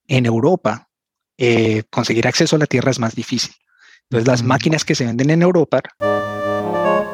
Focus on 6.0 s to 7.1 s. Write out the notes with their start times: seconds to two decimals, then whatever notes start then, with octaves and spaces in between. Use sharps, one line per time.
6.02 G#2 D5
6.22 G#2
6.43 G#2
6.64 F3
6.73 D5
6.84 G#3 C#5